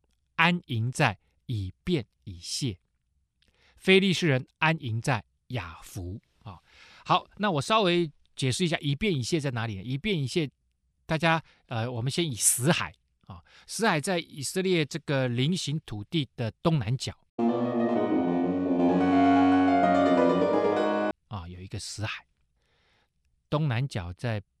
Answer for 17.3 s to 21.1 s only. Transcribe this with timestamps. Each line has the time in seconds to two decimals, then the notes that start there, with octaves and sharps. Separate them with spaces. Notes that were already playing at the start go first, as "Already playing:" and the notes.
17.39 A#2
17.48 B2 D5
17.65 D#5
17.72 A#2
17.80 D#5
17.88 A#2
17.96 G#2 F#5
18.12 F2
18.27 F2
18.43 F#2
18.66 F2
18.78 F2
18.89 F#2 G#5
19.01 F#5
19.12 F5
19.24 F#5
19.36 G#5
19.52 F#5
19.68 F5
19.83 F#2 D#5
19.95 D5
20.06 F2 D5
20.17 B4
20.29 F#2 D5
20.41 G#2 A#4
20.52 G#2 G#4
20.64 G#2 A#4
20.76 F#4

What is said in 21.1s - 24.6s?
啊，有一个死海，东南角在